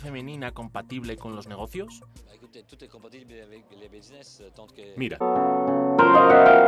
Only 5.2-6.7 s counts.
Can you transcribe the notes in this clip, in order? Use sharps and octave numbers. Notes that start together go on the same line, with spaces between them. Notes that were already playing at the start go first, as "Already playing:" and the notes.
Already playing: F#3 B3 A4
C#3
C#3
F#3 A#4 C5
D#5 F5
B3 E5 F#5
F5 G5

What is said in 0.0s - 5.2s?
femenina compatible con los negocios? Mira,